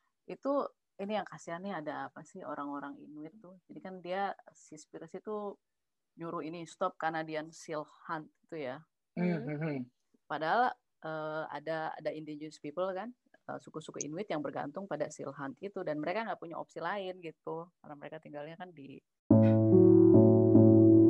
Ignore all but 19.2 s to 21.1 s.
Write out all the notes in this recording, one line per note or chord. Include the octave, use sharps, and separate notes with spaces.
A2
F#3
A2
A2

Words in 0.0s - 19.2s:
Itu ini yang kasihannya ada apa sih orang-orang Inuit tuh. Jadi kan dia Seaspiracy itu nyuruh ini stop Canadian seal hunt itu ya. Mm -hmm. Padahal uh, ada ada indigenous people kan Eh, suku-suku Inuit yang bergantung pada seal hunt itu. Dan mereka nggak punya opsi lain gitu. Karena mereka tinggalnya kan di